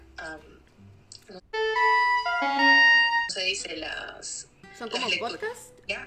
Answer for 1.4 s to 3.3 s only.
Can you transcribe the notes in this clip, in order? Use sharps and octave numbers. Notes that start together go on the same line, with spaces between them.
A4
B5
F5
C#4
A#5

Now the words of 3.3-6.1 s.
se dice? Las, Son las como podcasts. ya,